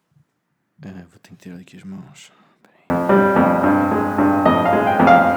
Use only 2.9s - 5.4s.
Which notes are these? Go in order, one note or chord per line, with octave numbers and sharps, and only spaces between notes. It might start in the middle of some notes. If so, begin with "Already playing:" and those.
Already playing: F2
G3
F2
G2
G#3
G2
F2 D#5
F5
G#3
G5
F2
F5